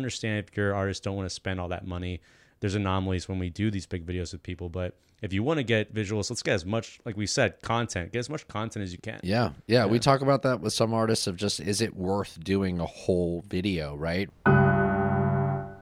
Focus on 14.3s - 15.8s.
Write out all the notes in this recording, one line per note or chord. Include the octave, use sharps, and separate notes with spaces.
C#2 G2 D#6 F#6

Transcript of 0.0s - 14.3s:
understand if your artists don't want to spend all that money. There's anomalies when we do these big videos with people, but if you want to get visuals, let's get as much, like we said, content. Get as much content as you can. Yeah, yeah, We talk about that with some artists of just is it worth doing a whole video, right?